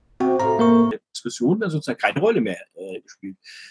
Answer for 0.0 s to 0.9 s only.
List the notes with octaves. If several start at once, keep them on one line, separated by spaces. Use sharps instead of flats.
C3 C4 F#4 G5
A2 F4 A#5
A#3 A#4 C#6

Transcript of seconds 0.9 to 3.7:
Diskussion dann sozusagen keine Rolle mehr äh, gespielt.